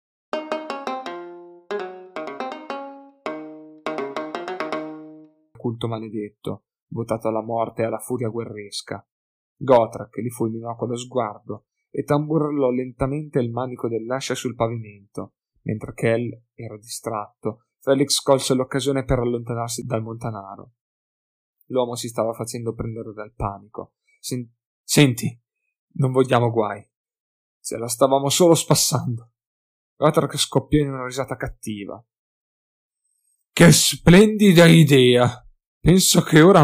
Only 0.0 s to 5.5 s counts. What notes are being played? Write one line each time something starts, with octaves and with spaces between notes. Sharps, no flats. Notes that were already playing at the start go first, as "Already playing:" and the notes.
D#4
D#4
C#4
C4
F3
G#3
F#3
D#3
C#3
C4
D#4
C#4
D#3
D#3
C#3
D#3
F3
F#3
D#3
D#3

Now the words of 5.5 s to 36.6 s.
culto maledetto, votato alla morte e alla furia guerresca. Gotrak li fulminò con lo sguardo e tamburellò lentamente il manico dell'ascia sul pavimento. Mentre Kell era distratto, Felix colse l'occasione per allontanarsi dal montanaro. L'uomo si stava facendo prendere dal panico. Sen- Senti, non vogliamo guai. Se la stavamo solo spassando. Gotrak scoppiò in una risata cattiva. Che splendida idea! Penso che ora